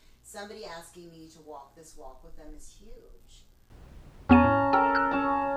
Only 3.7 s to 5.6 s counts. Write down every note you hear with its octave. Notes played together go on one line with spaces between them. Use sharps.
E2 B3 C#4 A5 A#5 D#7
A2
A4 A#4 G5
F6 F#6
C#4 A5 A#5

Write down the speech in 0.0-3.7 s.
somebody asking me to walk this walk with them is huge.